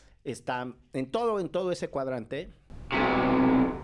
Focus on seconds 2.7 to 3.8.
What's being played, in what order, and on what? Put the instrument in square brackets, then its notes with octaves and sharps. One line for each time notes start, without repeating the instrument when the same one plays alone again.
[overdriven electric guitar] B1 C3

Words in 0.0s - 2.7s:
Está en todo en todo ese cuadrante